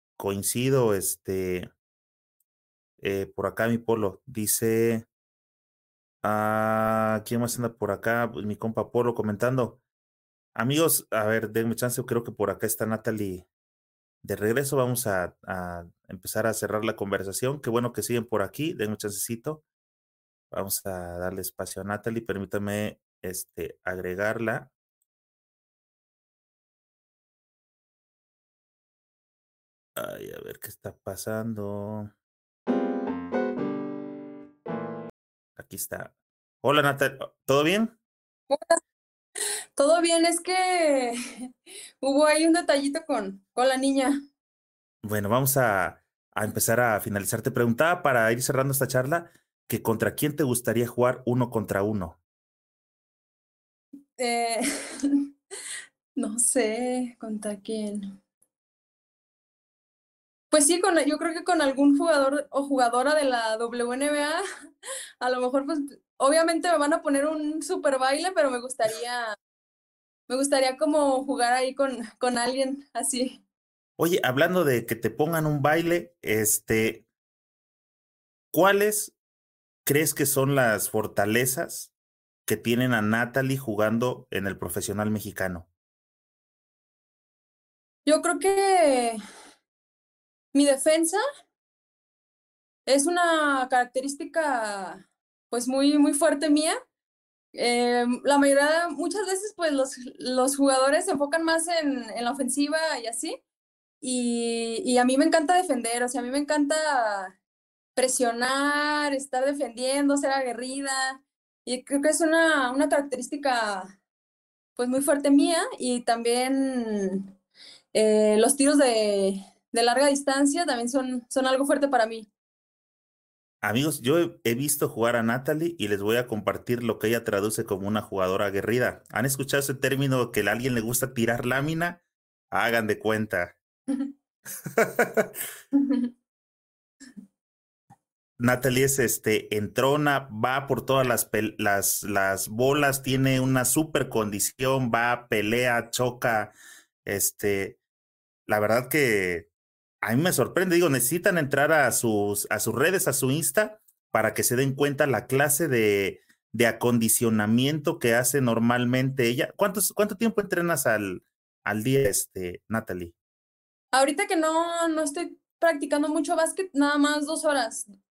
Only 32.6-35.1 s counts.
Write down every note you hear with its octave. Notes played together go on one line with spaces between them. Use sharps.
G3 G#3 B3 C4 F4
F2
G#3 B3 F#4 C5 F#5
B2 D3 G3
A#2 E3 A3